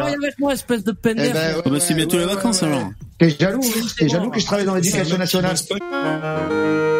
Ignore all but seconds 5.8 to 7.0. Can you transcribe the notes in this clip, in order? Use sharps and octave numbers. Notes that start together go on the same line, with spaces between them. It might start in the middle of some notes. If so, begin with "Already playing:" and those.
Already playing: F4
C#4
D#3
D#3
F2 D#4
G#2 A#4
D#3